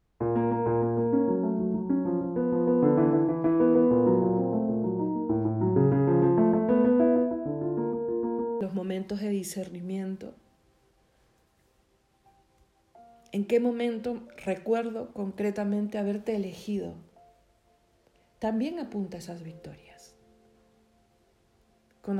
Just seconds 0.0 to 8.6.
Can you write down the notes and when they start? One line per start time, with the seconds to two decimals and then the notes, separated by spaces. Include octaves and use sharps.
0.20 A#2
0.36 A#3
0.51 A#3
0.66 A#2
0.82 A#3
0.97 A#3
1.13 C#4
1.28 F#3
1.43 A3
1.59 F#3
1.74 F#3
1.89 C#4
2.05 F3
2.21 F3
2.36 B3
2.52 F3
2.67 B3
2.82 D3
2.97 E3
3.13 E3
3.29 E3
3.44 E3
3.60 B3
3.75 B3
3.90 A#2
4.06 F#3
4.22 A#2
4.37 C4
4.53 A3
4.68 A#2
4.84 F#3
4.99 D#4
5.15 A#3
5.29 A2
5.45 A2
5.61 F#3
5.76 C#3
5.92 C#3
6.07 F3
6.22 F3
6.37 A3
6.53 A3
6.69 B3
6.84 B3
7.00 E4
7.16 E4
7.31 E4
7.45 D3
7.61 F4
7.77 A#3
7.92 A#3
8.08 F4
8.23 A#3
8.39 A#3